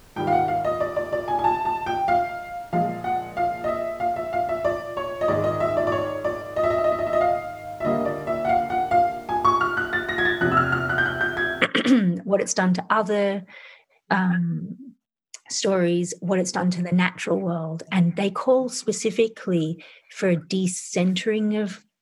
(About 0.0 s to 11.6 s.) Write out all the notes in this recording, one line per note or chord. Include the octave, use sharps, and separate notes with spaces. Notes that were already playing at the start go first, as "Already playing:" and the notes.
G#2 D#3 G3 G5
F5
F#5
F5
D#5
D5
D5
D5
G#5
G#5
A5
A5
G5
F5
A#2 F3 G#3 F5
F#5
F5
D#5
E5
F5
E5
F5
E5
D5
C#5
D#5
G#2 D#3 G#3 D5
D#5
E5
D5
D5
C#5
D5
D#5
E5
D#5
E5
D#5
E5
D#5
E5
D#5
F5
E5
D#2 D3 G3 A#3 D#5
D5
E5
F#5
F5
F#5
F5
G#5
C#6
F6
F#6
A6
A#6
G#6
A6
E2 C3 F3 F#6
E6
F6
F6
F#6
G6
F#6
G6
G#6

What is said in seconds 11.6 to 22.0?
what it's done to other um, stories, what it's done to the natural world. And they call specifically for a decentering of